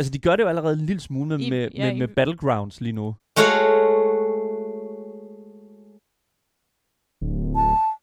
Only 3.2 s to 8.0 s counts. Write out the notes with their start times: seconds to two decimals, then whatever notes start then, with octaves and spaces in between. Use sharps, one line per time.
3.36 G#3 A3 F#4 C#5 F5 F#5
7.21 D1
7.55 A5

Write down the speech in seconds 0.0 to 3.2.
Altså, de gør det jo allerede en lille smule med, I- med, ja, med, i- med Battlegrounds lige nu.